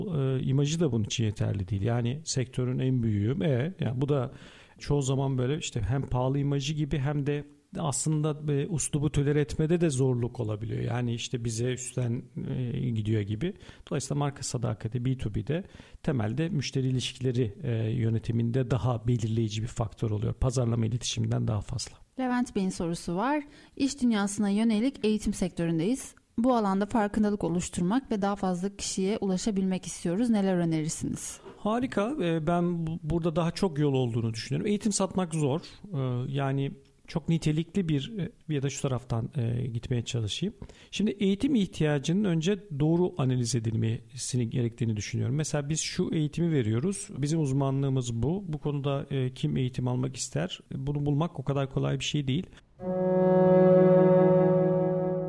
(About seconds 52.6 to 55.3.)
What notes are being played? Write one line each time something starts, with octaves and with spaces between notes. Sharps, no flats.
E3 F#3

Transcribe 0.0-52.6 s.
e, imajı da bunun için yeterli değil. Yani sektörün en büyüğü. E, yani bu da çoğu zaman böyle işte hem pahalı imajı gibi hem de aslında e, uslubu tolere etmede de zorluk olabiliyor. Yani işte bize üstten e, gidiyor gibi. Dolayısıyla marka sadakati B2B'de temelde müşteri ilişkileri e, yönetiminde daha belirleyici bir faktör oluyor. Pazarlama iletişiminden daha fazla. Levent Bey'in sorusu var. İş dünyasına yönelik eğitim sektöründeyiz. Bu alanda farkındalık oluşturmak ve daha fazla kişiye ulaşabilmek istiyoruz. Neler önerirsiniz? Harika. E, ben burada daha çok yol olduğunu düşünüyorum. Eğitim satmak zor. Yani çok nitelikli bir e, ya da şu taraftan e, gitmeye çalışayım. Şimdi eğitim ihtiyacının önce doğru analiz edilmesini gerektiğini düşünüyorum. Mesela biz şu eğitimi veriyoruz. Bizim uzmanlığımız bu. Bu konuda e, kim eğitim almak ister? Bunu bulmak o kadar kolay bir şey değil.